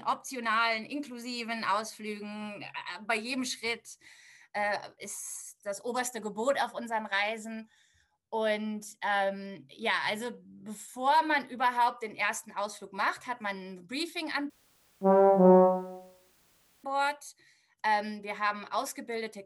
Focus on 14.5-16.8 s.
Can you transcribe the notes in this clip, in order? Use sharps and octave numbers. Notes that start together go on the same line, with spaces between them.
G3
F#3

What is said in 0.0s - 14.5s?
optionalen, inklusiven Ausflügen, äh, bei jedem Schritt äh, ist das oberste Gebot auf unseren Reisen. Und ähm, ja, also bevor man überhaupt den ersten Ausflug macht, hat man ein Briefing an